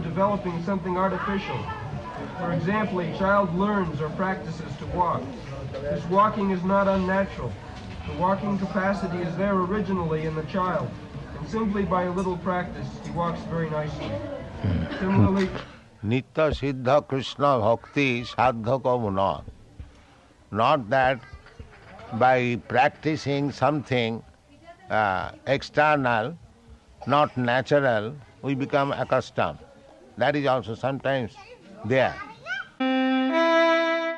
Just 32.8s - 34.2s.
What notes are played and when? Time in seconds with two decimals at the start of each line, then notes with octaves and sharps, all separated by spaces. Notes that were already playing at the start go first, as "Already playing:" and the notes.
Already playing: C4
33.32 E4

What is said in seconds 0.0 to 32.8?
developing something artificial. For example, a child learns or practices to walk. This walking is not unnatural. The walking capacity is there originally in the child, and simply by a little practice, he walks very nicely. Similarly, Nitya Siddha Krishna Bhakti Sadhaka Muna. Not that by practicing something uh, external, not natural, we become accustomed. That is also sometimes there.